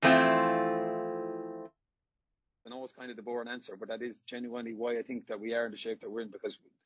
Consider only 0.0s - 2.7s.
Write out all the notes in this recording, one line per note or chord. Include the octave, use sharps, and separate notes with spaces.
E3 F3 A3 C4 E4 F4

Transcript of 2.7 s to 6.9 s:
I know it's kind of the boring answer, but that is genuinely why I think that we are in the shape that we're in because